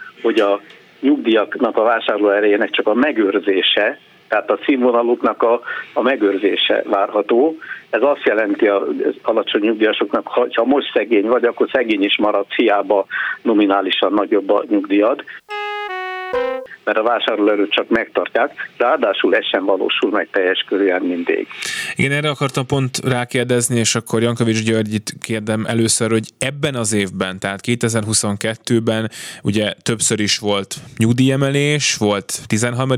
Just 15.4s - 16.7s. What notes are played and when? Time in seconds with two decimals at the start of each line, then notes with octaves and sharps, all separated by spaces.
15.50 G#4 E7
15.89 F#4
16.33 C4 B4 C5 G6